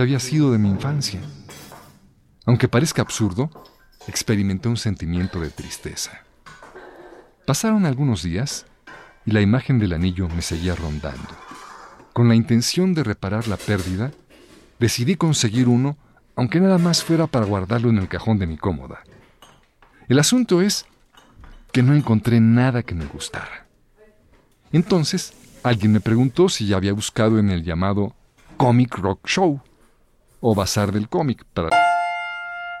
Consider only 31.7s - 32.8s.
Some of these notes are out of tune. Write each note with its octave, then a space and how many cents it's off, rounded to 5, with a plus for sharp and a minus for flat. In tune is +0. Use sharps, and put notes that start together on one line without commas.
F5 +0 A5 -25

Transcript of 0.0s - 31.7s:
había sido de mi infancia? Aunque parezca absurdo, experimenté un sentimiento de tristeza. Pasaron algunos días y la imagen del anillo me seguía rondando. Con la intención de reparar la pérdida, decidí conseguir uno, aunque nada más fuera para guardarlo en el cajón de mi cómoda. El asunto es que no encontré nada que me gustara. Entonces, alguien me preguntó si ya había buscado en el llamado Comic Rock Show, o Bazar del Cómic para